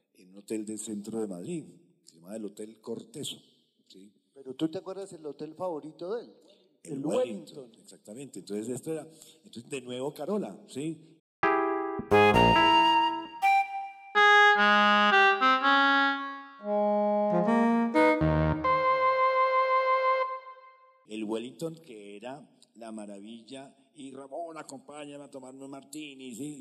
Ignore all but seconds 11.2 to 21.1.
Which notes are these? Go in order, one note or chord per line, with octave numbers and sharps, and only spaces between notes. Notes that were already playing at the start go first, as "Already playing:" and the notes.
E4 G4 G#4
G#2 G#4
A#1 A#5
E4
G5
G#4
G#3
G4
C4
C#4
G#3
F3
A#3
D#4 B4
D#2
C5